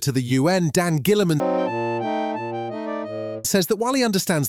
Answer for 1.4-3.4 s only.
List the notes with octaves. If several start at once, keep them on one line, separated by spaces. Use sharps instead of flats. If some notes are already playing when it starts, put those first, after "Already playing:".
Already playing: F#3 C4 D#4
G5
A#2 A5
A3 D#4 G5
A#2 A5
G5
A3 D#4 D#5
D5
A2 D#5